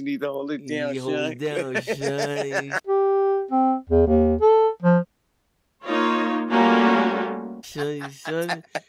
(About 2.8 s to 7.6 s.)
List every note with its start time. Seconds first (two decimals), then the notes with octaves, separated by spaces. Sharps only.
2.87 G4
3.51 C4
3.89 E2
4.07 D#2
4.41 A4
4.82 F3
5.85 A#3 D#4 F4 C#5
6.51 G3 A3 A#3 C#4 F4 F#4